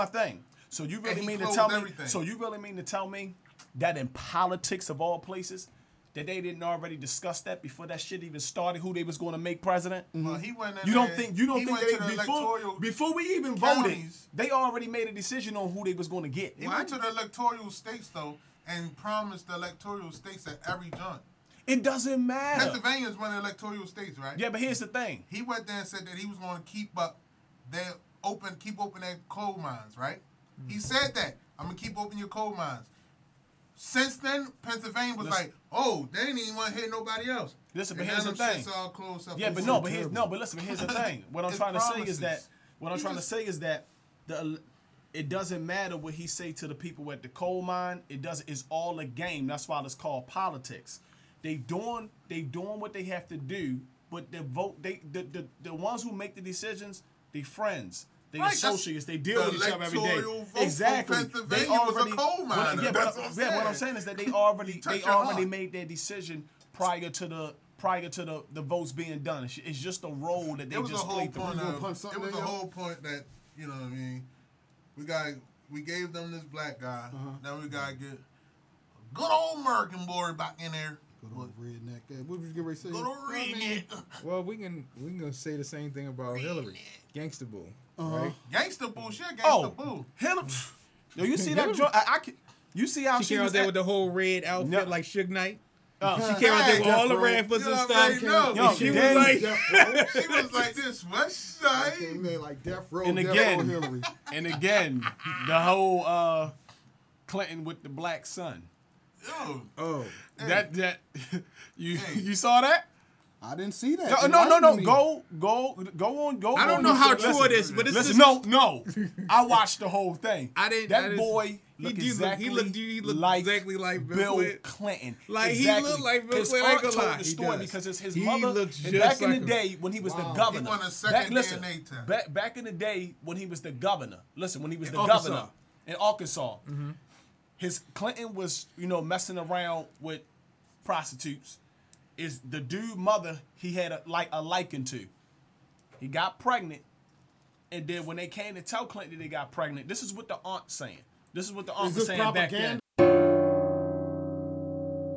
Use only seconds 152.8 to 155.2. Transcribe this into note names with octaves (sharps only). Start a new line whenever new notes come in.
F#2 D#3 D4 F4 C#5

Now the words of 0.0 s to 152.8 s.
thing. So you really mean to tell me? So you really mean to tell me that in politics of all places, that they didn't already discuss that before that shit even started? Who they was going to make president? Well, he went You don't there- think you don't think they before before we even voted, they already made a decision on who they was going to get. He went to the electoral states though and promised the electoral states at every joint. It doesn't matter. Pennsylvania is one of the electoral states, right? Yeah, but here's the thing. He went there and said that he was going to keep up their open, keep open their coal mines, right? Mm. He said that I'm gonna keep open your coal mines. Since then, Pennsylvania was Listen. like, "Oh, they didn't even want to hit nobody else." Listen, but And here's now the thing. shits all closed up Yeah, but no, but here's no, but listen, but here's the thing. What I'm It's trying to say is that what I'm trying just- to say is that the it doesn't matter what he say to the people at the coal mine. It does it's all a game. That's why it's called politics. They doing they doing what they have to do, but the vote they the the, the ones who make the decisions, they friends. They Right, that's- associates. They deal the with each other every day. vote Exactly. Pennsylvania They was a already. coal what- miner. yeah, That's but, what I'm yeah, what I'm saying. saying is that they already they already heart. made their decision prior to the prior to the, the votes being done. It's, it's just a role that they It was a just whole played through. point. gonna Of, it was in a whole point that you know what I mean. We got we gave them this black guy. Uh-huh. Now we gotta get a good old American boy back in there. Good old redneck. Uh, What was you getting ready to say? Good old redneck. Well, we can we can say the same thing about Hillary, gangster boo, Uh-huh. right? Gangsta bullshit. Gangsta Oh, boo. Hillary. Yo, you see that joint? I, I can, you see how She she, came out was there at- with the whole red outfit No. like Suge Knight. Oh. She came out there with all the Death Row. rampers You and already stuff. know. Yo, And she was like, she was like this West Side. Came in like Death Row. And Death again- Row Hillary. and again, the whole uh, Clinton with the black son. Oh, oh, That that you Hey. you saw that? I didn't see that. No, no, no, no. Go, go, go on, go. I don't on know how YouTube. true it is, but it's listen. just- No, no. I watched the whole thing. I didn't- That I didn't- boy he looked look- exactly he looked- he looked like exactly like Bill Bill Clinton. Like, he exactly. looked like Bill Clinton, aunt gonna lie, the he story because it's his He mother. looks and just back in like the him. day when he was Wow. the He governor. won a second back, listen, back, back in the day when he was the governor. Listen, when he was In the Arkansas. governor in Arkansas, mm-hmm. his Clinton was you know messing around with prostitutes. Is the dude mother he had a, like a liking to? He got pregnant, and then when they came to tell Clinton they got pregnant, this is what the aunt saying. This is what the aunt Is was this saying back then.